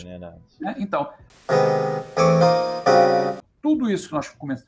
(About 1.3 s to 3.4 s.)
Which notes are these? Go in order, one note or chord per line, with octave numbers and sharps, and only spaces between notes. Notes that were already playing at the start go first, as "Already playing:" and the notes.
C3 D#3 G#3 B3
E2 A3 C4 G#5 C#6 D6
A#3 D#4 F4 C5
C#3 G3 C4 D#4 F4 F#4